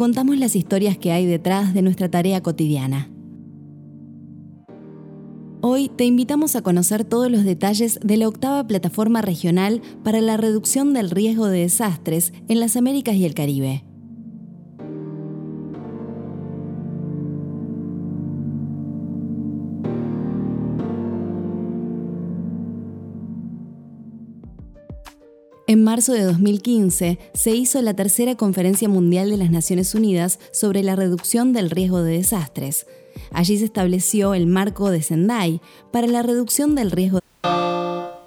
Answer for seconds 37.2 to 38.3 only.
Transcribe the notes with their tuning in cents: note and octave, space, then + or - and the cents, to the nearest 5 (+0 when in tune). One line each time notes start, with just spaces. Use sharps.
F3 +0 D4 +0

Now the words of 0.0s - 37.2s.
contamos las historias que hay detrás de nuestra tarea cotidiana. Hoy te invitamos a conocer todos los detalles de la octava plataforma regional para la reducción del riesgo de desastres en las Américas y el Caribe. En marzo de 2015 se hizo la tercera Conferencia Mundial de las Naciones Unidas sobre la reducción del riesgo de desastres, Allí se estableció el marco de Sendai para la reducción del riesgo